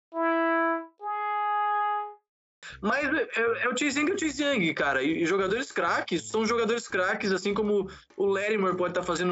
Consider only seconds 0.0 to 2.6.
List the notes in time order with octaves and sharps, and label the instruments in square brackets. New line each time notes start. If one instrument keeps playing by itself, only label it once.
[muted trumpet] E4
G#4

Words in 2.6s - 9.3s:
Mas é, é, é o Chase Young e o Chase Young, cara. E, e jogadores craques são jogadores craques, assim como o Larimer pode estar tá fazendo